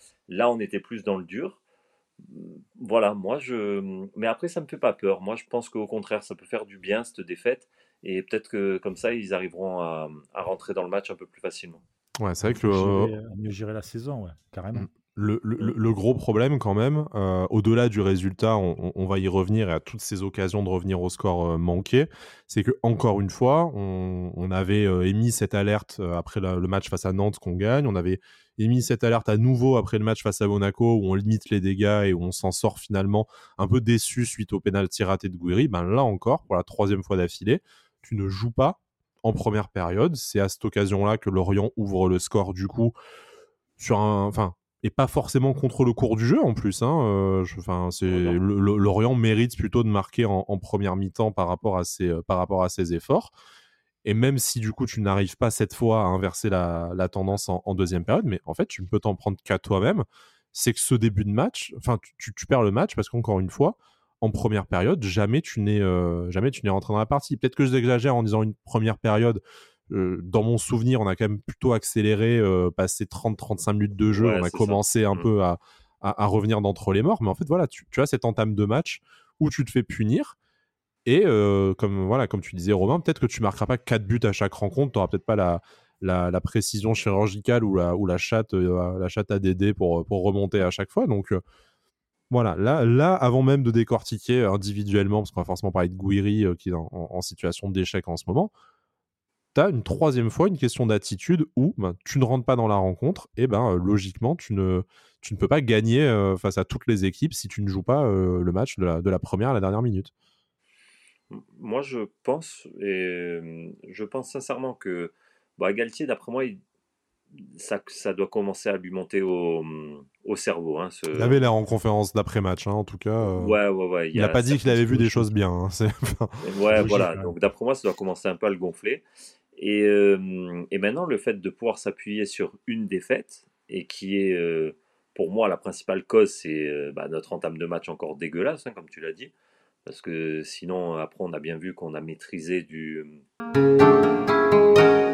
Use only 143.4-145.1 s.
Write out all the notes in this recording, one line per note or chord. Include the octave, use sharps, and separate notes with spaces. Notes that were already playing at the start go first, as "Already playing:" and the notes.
Already playing: A#3
C#3
F#3 A3 D4 G4
A#3
C#4 E4 G#4
G#3
C#4 F#4 A#4 D#5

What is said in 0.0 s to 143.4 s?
Là, on était plus dans le dur. Voilà, moi, je. Mais après, ça me fait pas peur. Moi, je pense qu'au contraire, ça peut faire du bien, cette défaite. Et peut-être que comme ça, ils arriveront à, à rentrer dans le match un peu plus facilement. Ouais, c'est vrai que le, gérer- à mieux gérer la saison, ouais, carrément. Mm. Le, le, gros problème quand même, euh, au-delà du résultat, on, va y revenir et à toutes ces occasions de revenir au score euh, manqué, c'est que encore une fois, on, avait euh, émis cette alerte après le match face à Nantes qu'on gagne, on avait émis cette alerte à nouveau après le match face à Monaco où on limite les dégâts et où on s'en sort finalement un peu déçu suite au pénalty raté de Gouiri. Ben là encore, pour la troisième fois d'affilée, tu ne joues pas en première période. C'est à cette occasion-là que Lorient ouvre le score du coup sur un, enfin et pas forcément contre le cours du jeu en plus. Hein. Euh, enfin, c'est Lorient mérite plutôt de marquer en, première mi-temps par rapport à ses euh, par rapport à ses efforts. Et même si du coup tu n'arrives pas cette fois à inverser la, tendance en, deuxième période, mais en fait tu ne peux t'en prendre qu'à toi-même. C'est que ce début de match, enfin tu, tu, perds le match parce qu'encore une fois, en première période, jamais tu n'es euh, jamais tu n'es rentré dans la partie. Peut-être que j'exagère en disant une première période euh, dans mon souvenir, on a quand même plutôt accéléré, euh, passé 30-35 minutes de jeu, on a commencé un mm. peu à, revenir d'entre les morts. Mais en fait, voilà, tu, as cette entame de match où tu te fais punir. Et euh, comme, voilà, comme tu disais, Romain, peut-être que tu marqueras pas 4 buts à chaque rencontre, tu n'auras peut-être pas la, la, précision chirurgicale ou la, ou la chatte, la chatte ADD pour, pour remonter à chaque fois. Donc, voilà, là, là, avant même de décortiquer individuellement, parce qu'on va forcément parler de Gouiri qui est en situation d'échec en ce moment, tu as une troisième fois une question d'attitude où ben, tu ne rentres pas dans la rencontre et ben euh, logiquement tu ne, tu ne peux pas gagner euh, face à toutes les équipes si tu ne joues pas euh, le match de la, de la, première à la dernière minute. Moi je pense et je pense sincèrement que bah, Galtier d'après moi ça, ça, doit commencer à lui monter au, au cerveau. Hein, Il avait l'air en conférence d'après-match, hein, en tout cas. Ouais, ouais, ouais. Il n'a pas dit qu'il avait vu des choses bien. Hein, ouais, voilà. Donc d'après moi, ça doit commencer un peu à le gonfler. Et, euh, et, maintenant, le fait de pouvoir s'appuyer sur une défaite, et qui est euh, pour moi la principale cause, c'est euh, bah, notre entame de match encore dégueulasse, hein, comme tu l'as dit. Parce que sinon, après, on a bien vu qu'on a maîtrisé du.